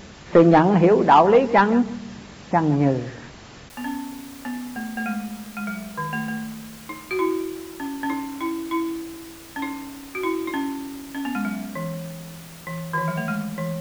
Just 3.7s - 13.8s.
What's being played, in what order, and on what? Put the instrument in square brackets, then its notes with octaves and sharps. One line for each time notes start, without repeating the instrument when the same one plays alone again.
[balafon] B3
C#4
B3
A3
A3
G#3
G#3
F#3
D#3
A3
A3
D#4
F#4
E4
C#4
C#4
D#4
E4
E4
C#4
D#4
F#4
E4
D#4
C#4
C#4
B3
G#3
F#3
E3
E3
D#3
E3
F#3
A3
G#3
E3